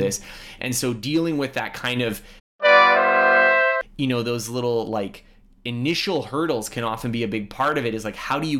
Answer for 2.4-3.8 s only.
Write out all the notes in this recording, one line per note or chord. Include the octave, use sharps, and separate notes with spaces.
G3 B3 F4 B4 D5
C5 E5